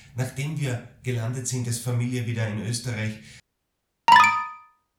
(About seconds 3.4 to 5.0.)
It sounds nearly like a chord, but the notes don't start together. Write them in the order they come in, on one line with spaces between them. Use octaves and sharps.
A#5 B5 A6 D#6 D7